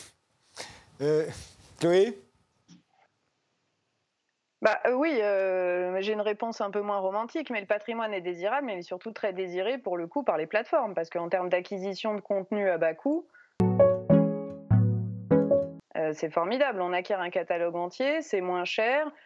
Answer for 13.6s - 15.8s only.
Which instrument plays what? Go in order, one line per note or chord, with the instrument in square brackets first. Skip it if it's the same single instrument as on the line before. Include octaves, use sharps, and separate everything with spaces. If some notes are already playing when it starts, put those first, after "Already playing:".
Already playing: [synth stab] A2 F#3 B3 F#4 A4
[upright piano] C#5
[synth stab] E3 G#3 C#4 G#4 [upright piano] C#5
[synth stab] A2 F#3 B3
[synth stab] E3 G#3 C#4 [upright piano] B4
[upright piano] C#5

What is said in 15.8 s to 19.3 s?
c'est formidable. On acquiert un catalogue entier, c'est moins cher,